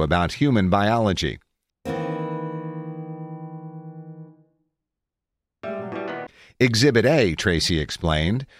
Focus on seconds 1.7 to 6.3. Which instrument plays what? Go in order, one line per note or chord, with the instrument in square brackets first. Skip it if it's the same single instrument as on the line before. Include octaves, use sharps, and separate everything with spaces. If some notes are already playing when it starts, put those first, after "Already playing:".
[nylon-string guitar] D#3 E3 A#3 C4
[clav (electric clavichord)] G3 [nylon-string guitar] G#3 E5
[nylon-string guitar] B2 F#3
[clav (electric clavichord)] B2 G3 [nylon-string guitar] E4
[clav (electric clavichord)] A#2 D#3 B3